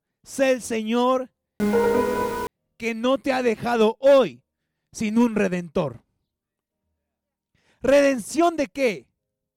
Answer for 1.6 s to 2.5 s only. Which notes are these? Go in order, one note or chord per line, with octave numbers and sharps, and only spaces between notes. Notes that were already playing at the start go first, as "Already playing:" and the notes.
Already playing: G#3
A#4
A#4
B3 B4
B4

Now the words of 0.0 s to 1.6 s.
sea el Señor